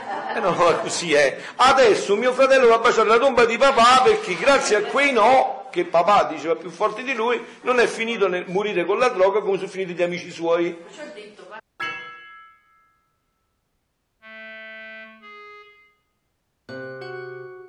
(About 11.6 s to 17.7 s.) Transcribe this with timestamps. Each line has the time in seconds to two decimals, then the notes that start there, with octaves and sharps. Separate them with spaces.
11.80 E6 G#6 C7 C#7 E7 F#7
14.22 A3
15.22 G#4
16.69 C3 F#6
17.01 F#4 F#5 F#6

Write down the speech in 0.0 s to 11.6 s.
eh? no, così è. Adesso mio fratello va a baciare la tomba di papà perché grazie a quei no, che papà diceva più forti di lui, non è finito nel morire con la droga come sono finiti gli amici suoi.